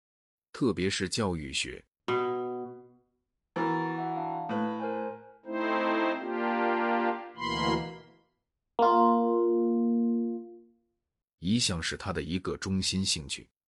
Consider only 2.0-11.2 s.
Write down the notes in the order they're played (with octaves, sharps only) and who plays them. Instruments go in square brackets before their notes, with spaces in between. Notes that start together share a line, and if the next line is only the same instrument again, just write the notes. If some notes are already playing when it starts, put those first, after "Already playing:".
[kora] B2
[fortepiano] E3 A#4 [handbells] B3 F#4 A6
[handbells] F#4 E5 F#5
D4 F5
[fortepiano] A2 B4
[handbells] A#4 C5 G#5
[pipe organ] A3 C4 D#4 E4 C5
A#3 D4 F4 G4
D2 B2 E3 A#3 B5 C6
[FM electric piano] A#3 F4